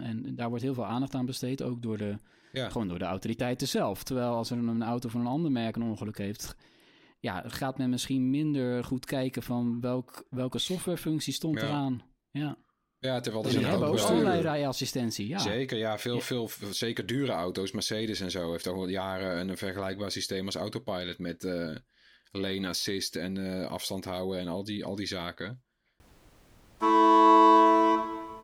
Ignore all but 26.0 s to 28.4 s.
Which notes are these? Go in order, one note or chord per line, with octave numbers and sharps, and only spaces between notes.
A3 E4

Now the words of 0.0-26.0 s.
En daar wordt heel veel aandacht aan besteed, ook door de, ja. gewoon door de autoriteiten zelf. Terwijl als er een auto van een ander merk een ongeluk heeft, ja, gaat men misschien minder goed kijken van welk, welke softwarefunctie stond Ja. eraan. Ja, Ja, terwijl er die zijn hebben ook allerlei rijassistentie. Ja. Zeker, ja, veel, Ja. veel, zeker dure auto's. Mercedes en zo heeft al wel jaren een vergelijkbaar systeem als Autopilot met eh lane assist en eh, afstand houden en al die, al die zaken.